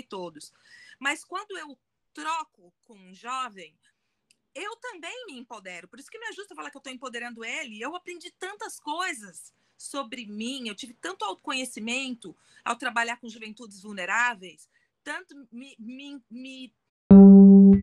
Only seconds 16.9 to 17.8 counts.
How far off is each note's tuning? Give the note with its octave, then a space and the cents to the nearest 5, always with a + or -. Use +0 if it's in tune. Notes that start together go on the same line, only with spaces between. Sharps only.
G3 -5 G4 +20